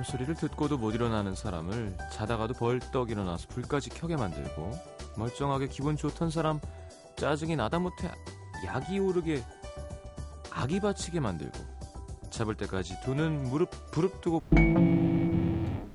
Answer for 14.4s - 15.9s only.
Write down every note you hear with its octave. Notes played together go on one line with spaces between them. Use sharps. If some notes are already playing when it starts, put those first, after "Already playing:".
G1 D#3 E3 A3 C#7
G#2 C3 F3 C#4
F2 G#2 C3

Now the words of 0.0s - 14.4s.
소리를 듣고도 못 일어나는 사람을 자다가도 벌떡 일어나서 불까지 켜게 만들고 멀쩡하게 기분 좋던 사람 짜증이 나다 못해 약이 오르게 악이 바치게 만들고 잡을 때까지 두눈 무릎 부릅뜨고